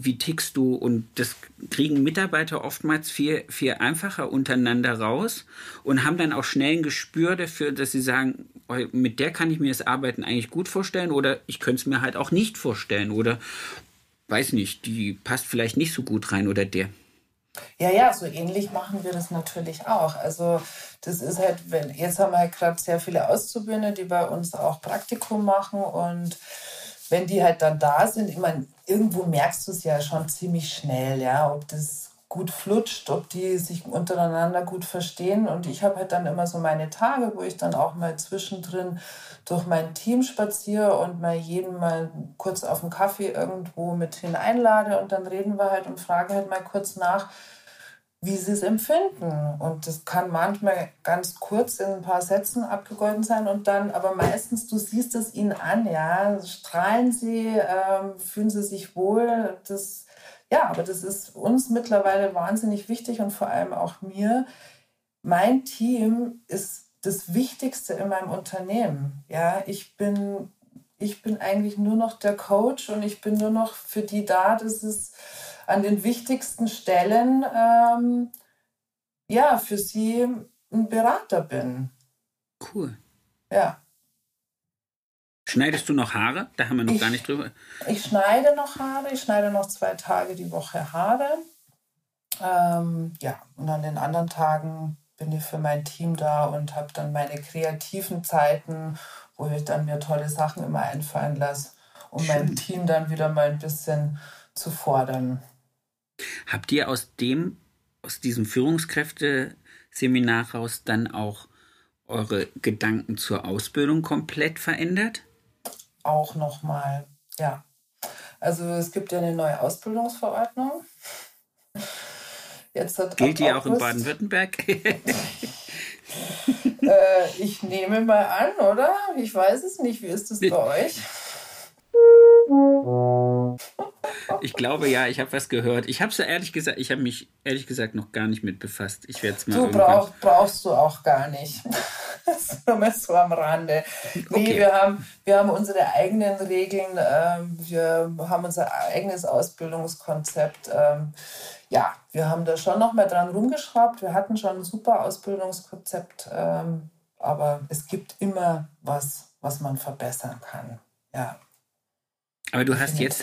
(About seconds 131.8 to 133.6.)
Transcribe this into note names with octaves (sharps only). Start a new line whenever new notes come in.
A#4
C#4
B2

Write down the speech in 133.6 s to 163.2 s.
Ich glaube ja, ich habe was gehört. Ich habe es ehrlich gesagt, ich habe mich ehrlich gesagt noch gar nicht mit befasst. Ich werde es mal. Du brauch, brauchst du auch gar nicht. das ist nur so am Rande. Nee, okay. wir haben, wir haben unsere eigenen Regeln, ähm, wir haben unser eigenes Ausbildungskonzept. Ähm, ja, wir haben da schon noch mal dran rumgeschraubt. Wir hatten schon ein super Ausbildungskonzept, ähm, aber es gibt immer was, was man verbessern kann. Ja. Aber du hast jetzt